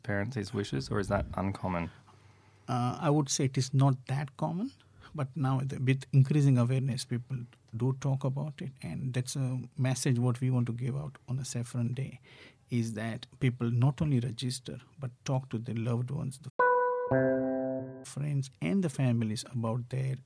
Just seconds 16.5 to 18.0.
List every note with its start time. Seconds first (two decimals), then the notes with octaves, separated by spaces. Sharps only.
16.59 B4
17.11 C3